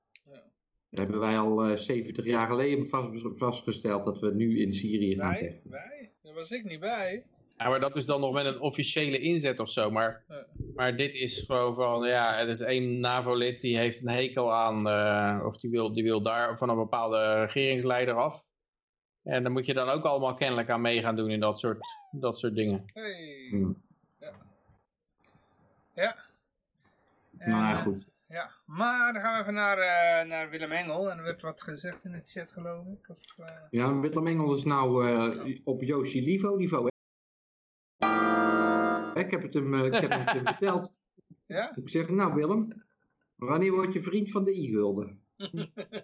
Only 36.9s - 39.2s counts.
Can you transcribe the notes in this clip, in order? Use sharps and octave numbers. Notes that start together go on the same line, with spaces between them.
A2 F3 G3 A#3 B3 D#4 G4 F5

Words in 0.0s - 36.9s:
Ja. Dat hebben wij al eh, 70 jaar geleden vast, vastgesteld dat we nu in Syrië gaan Wij? vechten. Wij? Daar was ik niet bij. Ja, maar dat is dan nog met een officiële inzet of zo. Maar, Ja. maar dit is gewoon van, ja, er is één NAVO-lid die heeft een hekel aan, eh, of die wil, die wil daar van een bepaalde regeringsleider af. En dan moet je dan ook allemaal kennelijk aan mee gaan doen in dat soort, dat soort dingen. Hey. Hmm. Ja. En, Nou ja, eh, goed. Ja, maar dan gaan we even naar, eh, naar Willem Engel. En er werd wat gezegd in de chat, geloof ik. Of, eh, Ja, Willem Engel is nou eh, op Yoshi Livo niveau.